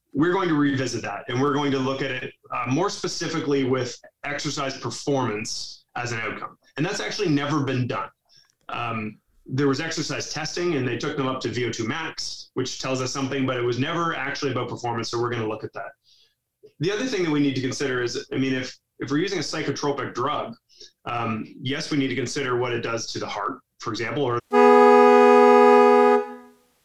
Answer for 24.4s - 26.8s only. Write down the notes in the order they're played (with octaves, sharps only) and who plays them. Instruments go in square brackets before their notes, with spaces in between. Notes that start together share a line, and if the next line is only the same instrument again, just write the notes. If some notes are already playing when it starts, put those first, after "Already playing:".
[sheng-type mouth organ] B3 G#4